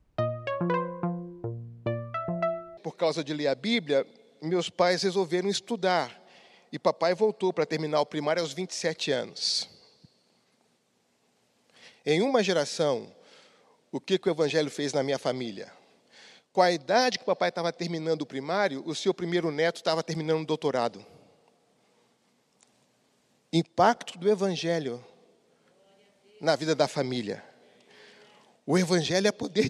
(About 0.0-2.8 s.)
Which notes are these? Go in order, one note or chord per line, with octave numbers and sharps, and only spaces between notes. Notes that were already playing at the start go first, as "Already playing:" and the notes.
A#2 D#5
C#5
F3
B4
C5
F3
A#2
A#2 D5
E5
F3
E5